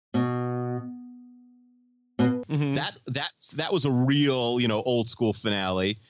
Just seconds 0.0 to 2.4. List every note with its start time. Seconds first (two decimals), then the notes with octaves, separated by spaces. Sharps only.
0.14 B2
2.19 B2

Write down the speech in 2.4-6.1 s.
Mm-hmm. That that that was a real you know old school finale.